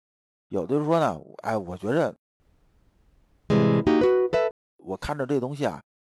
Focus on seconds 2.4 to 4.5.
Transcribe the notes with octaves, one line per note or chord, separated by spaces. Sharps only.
A2 C3 E3 G3 G#3
A#3 D#4 F#4 G4
F#4 B4
A4 B4 E5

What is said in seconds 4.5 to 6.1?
我看着这东西啊，